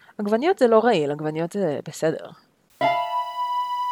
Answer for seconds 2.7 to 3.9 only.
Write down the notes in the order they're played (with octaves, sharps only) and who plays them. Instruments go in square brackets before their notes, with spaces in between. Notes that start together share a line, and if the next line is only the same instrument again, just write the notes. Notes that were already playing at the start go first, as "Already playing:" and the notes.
[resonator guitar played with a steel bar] E5 F5 A5 [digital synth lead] B5